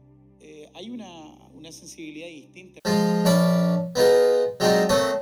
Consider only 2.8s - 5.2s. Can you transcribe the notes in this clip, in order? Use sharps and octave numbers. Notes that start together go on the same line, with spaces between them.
F3 G#3 F4
A#1 C#4 D4 B5 D6
B3 D#4 F4 G#4
F#3 G#3 C4 D4 D#4 F4
A#2 A3 C4 C#5 D#6